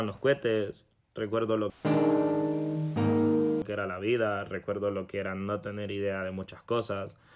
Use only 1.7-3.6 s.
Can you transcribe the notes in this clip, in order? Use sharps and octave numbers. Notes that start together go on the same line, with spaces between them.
D#3 G#3 D4
G#2 D#3 A#3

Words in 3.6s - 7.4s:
que era la vida, recuerdo lo que era no tener idea de muchas cosas,